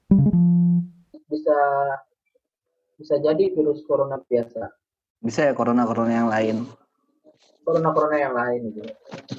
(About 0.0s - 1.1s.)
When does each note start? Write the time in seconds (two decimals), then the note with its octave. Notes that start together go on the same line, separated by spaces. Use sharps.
0.11 G3
0.18 C#3
0.26 G#3
0.33 F3